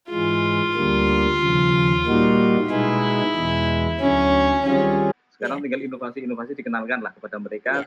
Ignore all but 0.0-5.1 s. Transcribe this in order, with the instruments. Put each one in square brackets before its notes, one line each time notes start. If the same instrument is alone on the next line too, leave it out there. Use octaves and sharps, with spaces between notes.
[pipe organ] G#2 E3 G#3 [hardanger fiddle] F4
[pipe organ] D2 D3 G3 A#3
D#2 C#3 F3
A#2 G3 A#3 D#4 F#4
[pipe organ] B2 G#3 B3 D#4 G#4 [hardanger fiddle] E4
[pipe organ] E2 B2 G#3
[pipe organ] D2 D3 F#3 [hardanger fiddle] C#4
[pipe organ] D#3 G3 C4 F4 G#4 [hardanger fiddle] C#4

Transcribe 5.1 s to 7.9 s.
Sekarang yeah. tinggal inovasi-inovasi dikenalkan lah kepada mereka yeah.